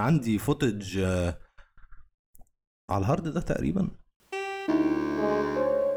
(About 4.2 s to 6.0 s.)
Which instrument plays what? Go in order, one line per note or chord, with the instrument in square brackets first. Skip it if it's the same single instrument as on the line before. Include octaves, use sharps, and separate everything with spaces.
[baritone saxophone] G4
[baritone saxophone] D2 [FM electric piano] D#4 E4
[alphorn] G#3
[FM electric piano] C5 [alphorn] C#5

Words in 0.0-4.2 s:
عندي footage على ال hard ده تقريبا.